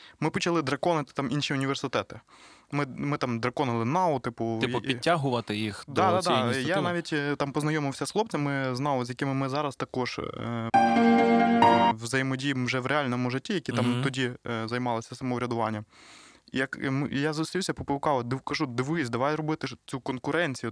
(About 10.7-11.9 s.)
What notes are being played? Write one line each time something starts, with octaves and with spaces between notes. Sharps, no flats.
A#2 G5
A#3
A#3
A#3
A#2 A#5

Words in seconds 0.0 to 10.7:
Ми почали драконити там інші університети. Ми, ми там драконили НАУ, типу. Типу, підтягувати їх до Да, да, цієї да. ініціативи? Я навіть е, там познайомився з хлопцями з НАУ, з якими ми зараз також е,